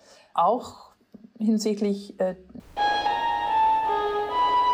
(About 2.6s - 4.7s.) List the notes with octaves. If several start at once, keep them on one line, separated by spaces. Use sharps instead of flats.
G#5
A#5
A5
G#4
B5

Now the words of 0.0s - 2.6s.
Auch hinsichtlich äh,